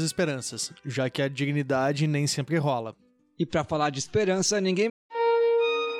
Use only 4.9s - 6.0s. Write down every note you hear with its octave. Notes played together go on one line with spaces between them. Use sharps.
A#4
D#6